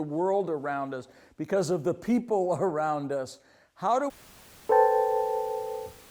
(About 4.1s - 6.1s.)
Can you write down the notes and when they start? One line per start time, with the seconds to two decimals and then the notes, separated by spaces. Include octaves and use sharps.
4.69 A4 B4 C5 G5 A5